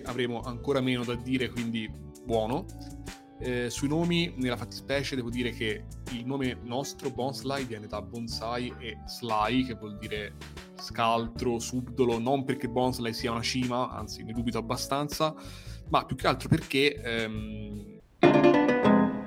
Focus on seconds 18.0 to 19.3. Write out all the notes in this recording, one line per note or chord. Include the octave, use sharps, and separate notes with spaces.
D2 C3 G#3 D4 F4
D4 F4
D4 F4
B3 D4
B3
F2 C3 G#3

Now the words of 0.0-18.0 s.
avremo ancora meno da dire, quindi buono. Eh, sui nomi, nella fattispecie, devo dire che il nome nostro, Bonsly, viene da bonsai e sly, che vuol dire scaltro, subdolo, non perché Bonsly sia una cima, anzi ne dubito abbastanza, ma più che altro perché ehm,